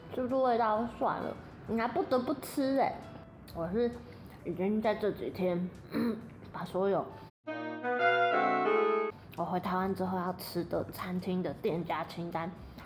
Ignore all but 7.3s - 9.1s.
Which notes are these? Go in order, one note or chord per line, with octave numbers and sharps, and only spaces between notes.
A#2 D#4
B3
B2 B4 F5
D3 G#3 C4 F#4 E5
G#3 A3 E4 G#4 A4